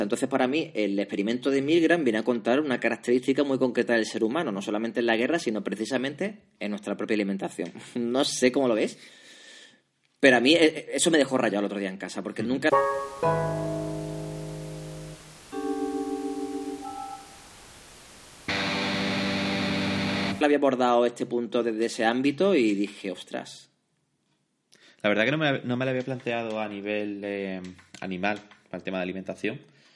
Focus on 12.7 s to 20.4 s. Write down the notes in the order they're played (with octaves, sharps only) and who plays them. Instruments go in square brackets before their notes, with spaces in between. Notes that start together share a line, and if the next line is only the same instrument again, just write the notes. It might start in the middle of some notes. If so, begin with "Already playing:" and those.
[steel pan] G#4 C#5 A#5
[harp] G#1 E5 G#5 [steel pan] B4
[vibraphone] C#4 D4 G4 A4 G5
G5 G#5 E6
[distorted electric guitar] E2 G2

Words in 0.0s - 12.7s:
Entonces, para mí, el experimento de Milgram viene a contar una característica muy concreta del ser humano, no solamente en la guerra, sino precisamente en nuestra propia alimentación. No sé cómo lo ves, pero a mí eh, eso me dejó rayado el otro día en casa, porque nunca